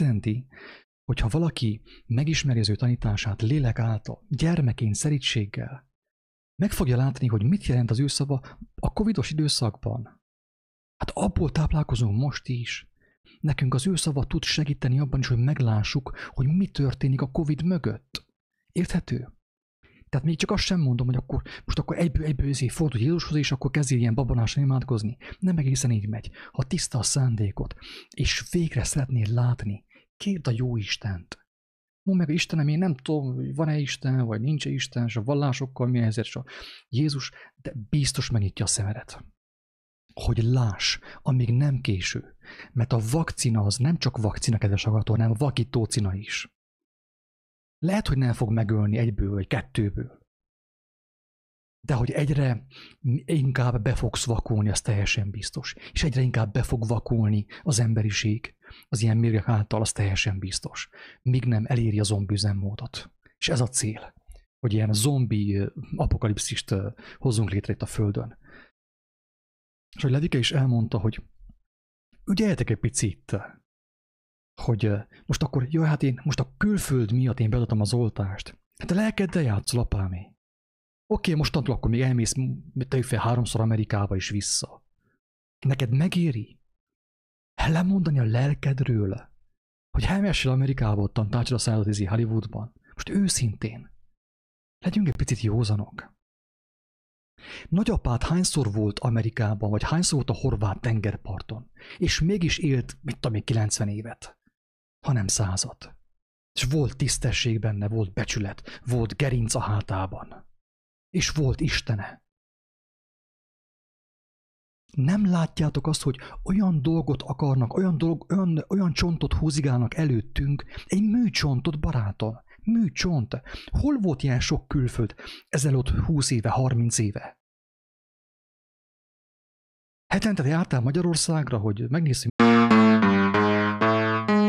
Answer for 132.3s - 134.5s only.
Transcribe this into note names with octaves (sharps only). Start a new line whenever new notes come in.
A#2 A#3
A2 A3
G2 G3
G#2 G#3
A2 A3
G#3